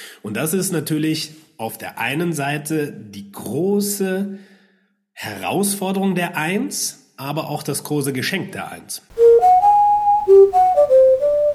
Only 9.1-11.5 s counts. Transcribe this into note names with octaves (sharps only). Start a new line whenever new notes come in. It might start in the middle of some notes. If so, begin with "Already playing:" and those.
A#4
F#5
G#5
G4
F#5
D5
C5
D5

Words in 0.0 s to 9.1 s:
Und das ist natürlich auf der einen Seite die große Herausforderung der Eins, aber auch das große Geschenk der Eins.